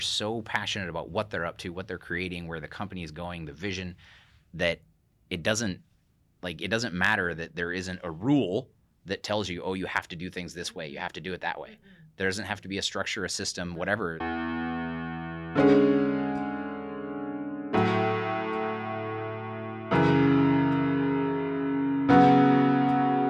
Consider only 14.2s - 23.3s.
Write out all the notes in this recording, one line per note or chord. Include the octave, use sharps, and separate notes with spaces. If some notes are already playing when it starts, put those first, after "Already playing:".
Already playing: E2
D3 G#3 C#4 G#4
A2 F#3 A3
F#2 C#3 E3
C#3 F#3 B3 F#4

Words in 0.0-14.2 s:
so passionate about what they're up to, what they're creating, where the company is going, the vision, that it doesn't like it doesn't matter that there isn't a rule that tells you, oh, you have to do things this way, you have to do it that way. Mm-hmm. There doesn't have to be a structure, a system, whatever.